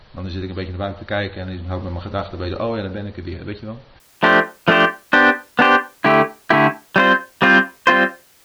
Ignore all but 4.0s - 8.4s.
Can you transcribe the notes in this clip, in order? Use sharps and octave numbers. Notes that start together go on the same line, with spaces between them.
F3 A3 D4 G4 C5
F3 A3 D4 G4 C5
B3 D4 G4 C5
B3 D4 G4 C5
D3 A3 E4 G4
D3 A3 E4 G4
G3 C4 F4 C5
G3 C4 F4 C5
G3 C4 F4 C5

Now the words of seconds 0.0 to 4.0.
Dan zit ik een beetje naar buiten te kijken. En dan hou ik met mijn gedachten bezig. Oh ja, dan ben ik er weer. Weet je wel.